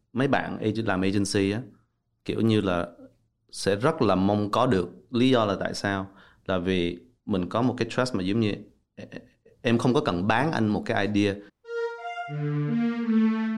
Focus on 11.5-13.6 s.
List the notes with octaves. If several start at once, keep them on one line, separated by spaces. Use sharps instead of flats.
A#4
F5
D3
A#3
A3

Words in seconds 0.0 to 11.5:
mấy bạn làm agency á kiểu như là sẽ rất là mong có được lý do là tại sao là vì mình có một cái trust mà giống như em không có cần bán anh một cái idea